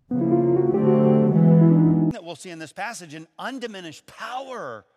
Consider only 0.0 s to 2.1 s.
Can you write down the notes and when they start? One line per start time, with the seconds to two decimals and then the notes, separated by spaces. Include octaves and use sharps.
0.11 C#3 F3 A#3 B3
0.21 E4
0.32 F4
0.56 F#4
0.72 D3 F#3 A3 C4 G4
0.86 F#4
1.30 E3 G#3 B3
1.61 E4
1.71 D4
1.76 D#4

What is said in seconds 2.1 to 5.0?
that we'll see in this passage an undiminished power